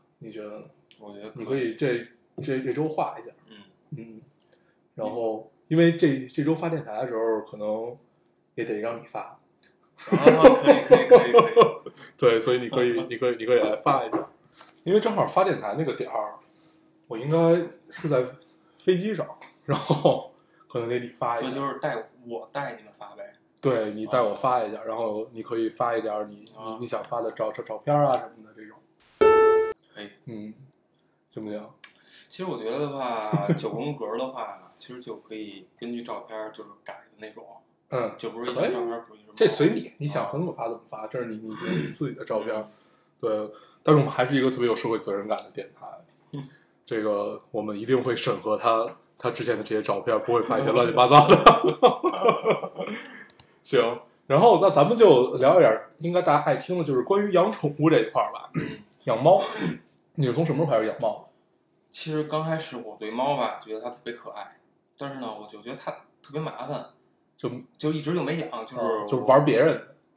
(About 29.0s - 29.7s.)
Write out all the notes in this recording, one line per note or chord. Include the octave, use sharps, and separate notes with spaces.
A4